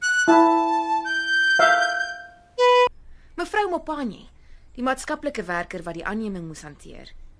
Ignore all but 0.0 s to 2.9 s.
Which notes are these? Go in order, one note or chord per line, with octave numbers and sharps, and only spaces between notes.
F#6
E4 A5
G6
E5 F5
B4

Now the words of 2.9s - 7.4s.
Mevrou Mopani, die maatskaplike werker wat die aanneming moes hanteer,